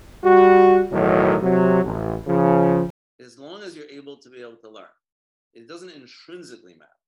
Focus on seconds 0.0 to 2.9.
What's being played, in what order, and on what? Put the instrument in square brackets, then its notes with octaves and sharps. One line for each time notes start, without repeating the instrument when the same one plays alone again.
[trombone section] G3 F#4
B1 E2 A2 D#3 F#3
C3 F#3
A1
C#3 F3